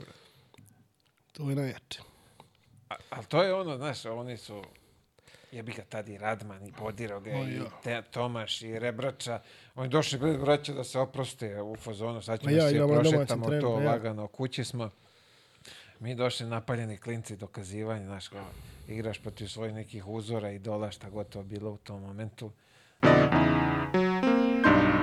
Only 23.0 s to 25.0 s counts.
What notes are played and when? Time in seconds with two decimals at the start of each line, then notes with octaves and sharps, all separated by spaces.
23.03 F2 B2 D3 E4 D5 D#5
23.32 E2 C#3 D#4 E4
23.94 F#3
24.23 A#3 C4
24.64 B1 G2 D4 D#4 C6 G6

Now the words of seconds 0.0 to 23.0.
brate. To je najjače. A, ali to je ono, znaš, oni su jebi ga tad i Radman i Bodiroga O, i ja. te, Tomaš i Rebrača. Oni došli bili braća da se oproste u fazonu. Sad ćemo ja se na domaćem prošetamo to ja. lagano. Kući smo. Mi došli napaljeni klinci, dokazivanje, znaš, kao, igraš protiv svojih nekih uzora i dola, šta god to bilo u tom momentu.